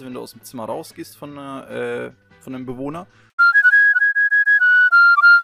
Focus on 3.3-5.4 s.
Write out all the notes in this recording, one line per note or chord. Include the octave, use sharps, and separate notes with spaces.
F6
G#6
F#6
G#6
F#6
G#6
G#6
G#6
G#6
F#6
F6
D6
F6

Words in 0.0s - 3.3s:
wenn du aus dem Zimmer rausgehst von, äh, von einem Bewohner,